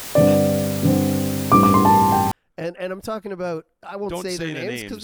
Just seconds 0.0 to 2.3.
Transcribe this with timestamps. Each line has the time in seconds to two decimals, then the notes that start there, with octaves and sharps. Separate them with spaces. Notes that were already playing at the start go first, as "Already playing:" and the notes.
0.15 G2 D3 C4 D5
0.83 G2 D3 C4
1.52 A1 G2 G3 C4 D6
1.63 D6
1.74 C6
1.85 A5
2.12 G5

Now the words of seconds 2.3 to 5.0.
And, and I'm talking about I won't Don't say, say their the names because names.